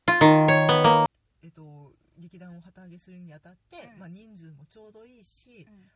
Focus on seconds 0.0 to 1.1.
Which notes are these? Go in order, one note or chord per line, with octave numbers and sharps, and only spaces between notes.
F4
D#3
C#5
B3
A#3